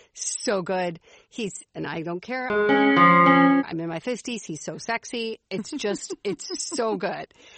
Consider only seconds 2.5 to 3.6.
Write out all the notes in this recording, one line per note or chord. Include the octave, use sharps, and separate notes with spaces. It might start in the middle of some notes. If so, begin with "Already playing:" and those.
Already playing: G#3
C#4
F3
C#4